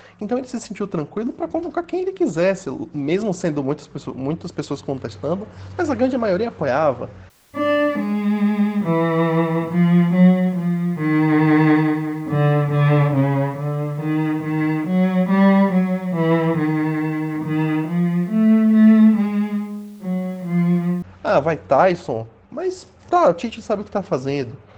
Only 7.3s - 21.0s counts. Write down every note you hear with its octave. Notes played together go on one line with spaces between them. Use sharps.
D4
G#3
E3
F3
F#3
F3
D#3
D3
D3
C#3
D3
D#3
D#3
F#3
G3
F#3
E3
D#3
D#3
F3
A3
A3
G#3
F#3
F3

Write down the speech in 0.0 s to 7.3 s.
Então ele se sentiu tranquilo para convocar quem ele quisesse, mesmo sendo muitas pessoas, muitas pessoas contestando, mas a grande maioria apoiava.